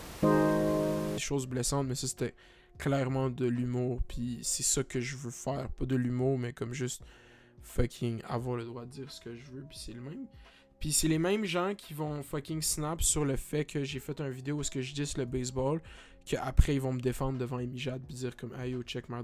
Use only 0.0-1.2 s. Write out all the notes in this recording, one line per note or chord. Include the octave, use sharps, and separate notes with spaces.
D#3 G#3 D#4 F#4 C5 D#5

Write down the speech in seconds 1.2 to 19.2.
choses blessantes, mais ça, c'était clairement de l'humour. Puis, c'est ça que je veux faire. Pas de l'humour, mais comme juste fucking avoir le droit de dire ce que je veux, puis c'est le même. Puis c'est les mêmes gens qui vont fucking snap sur le fait que j'ai fait un vidéo où ce que je dis le baseball, qu'après ils vont me défendre devant Amy Jade puis dire comme Hey yo check Mère